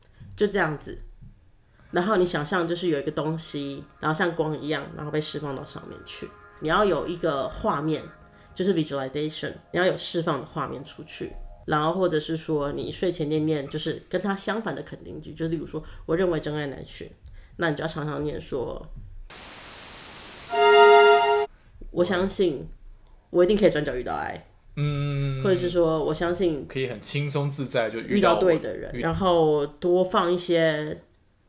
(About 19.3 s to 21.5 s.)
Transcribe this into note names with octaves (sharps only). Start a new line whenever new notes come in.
G#4 F5 A#5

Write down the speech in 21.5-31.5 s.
我相信我一定可以转角遇到爱，嗯，或者是说我相信可以很轻松自在就遇到对的人，然后多放一些